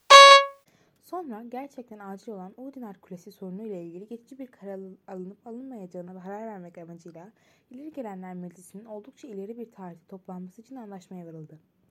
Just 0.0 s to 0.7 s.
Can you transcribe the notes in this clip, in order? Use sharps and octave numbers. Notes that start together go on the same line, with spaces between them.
C#5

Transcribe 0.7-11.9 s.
Sonra gerçekten acil olan Udiner Kulesi sorunu ile ilgili geçici bir karar alınıp alınmayacağına karar vermek amacıyla ileri gelenler meclisinin oldukça ileri bir tarihte toplanması için anlaşmaya varıldı.